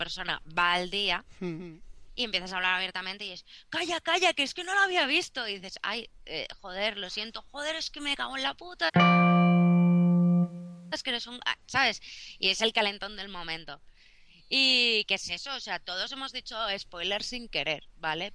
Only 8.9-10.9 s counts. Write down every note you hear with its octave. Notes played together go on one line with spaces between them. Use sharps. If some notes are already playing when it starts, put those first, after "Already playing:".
F3 D5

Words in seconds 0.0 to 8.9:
persona va al día. y empiezas a hablar abiertamente y es, calla, calla, que es que no lo había visto. Y dices, ay, eh, joder, lo siento, joder, es que me cago en la puta,